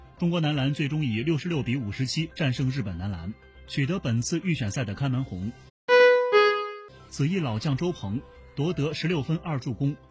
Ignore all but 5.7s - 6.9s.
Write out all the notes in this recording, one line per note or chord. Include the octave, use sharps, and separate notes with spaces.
B4
G#4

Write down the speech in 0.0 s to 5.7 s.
中国男篮最终以六十六比五十七战胜日本男篮，取得本次预选赛的开门红。